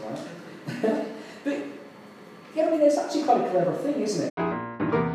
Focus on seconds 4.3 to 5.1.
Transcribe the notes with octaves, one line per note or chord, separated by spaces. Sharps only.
A#1 E4 G#4
A#2
G2 A#2 D#3 E3
E2 C3 A#3 B3 A#4 D6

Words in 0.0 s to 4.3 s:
right? but, yeah, I mean, it's actually quite a clever thing, isn't